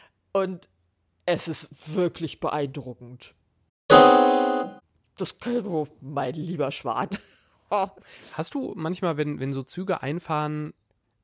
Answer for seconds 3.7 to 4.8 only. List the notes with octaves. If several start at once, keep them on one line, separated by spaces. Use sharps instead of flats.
B3 C4 D#4 G#4 B4 C#5